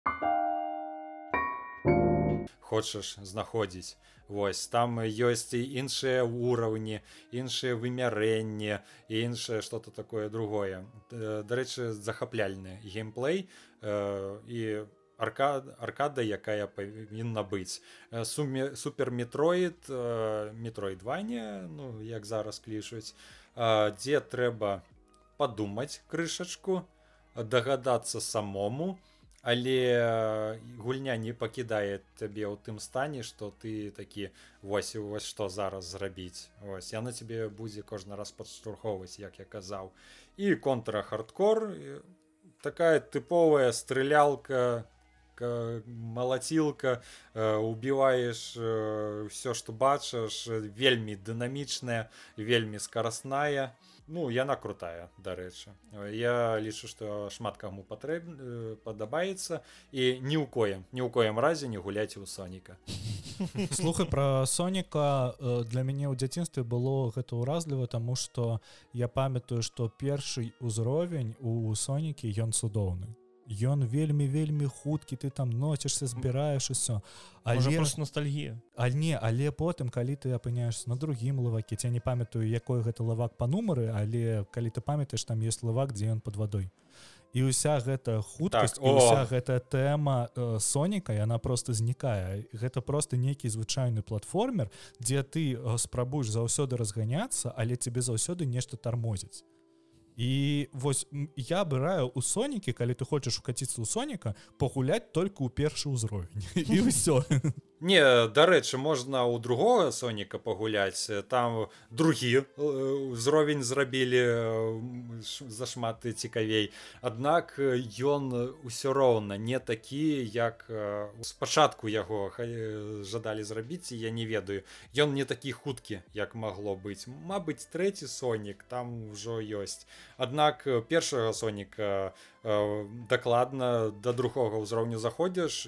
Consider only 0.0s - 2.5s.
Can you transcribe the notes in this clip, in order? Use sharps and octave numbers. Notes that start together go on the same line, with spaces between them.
D6 F#6 C7
D#4 F5 G5
B5 C#6 A#6 D7
D#1 G#1 D4 F4 F5 C#7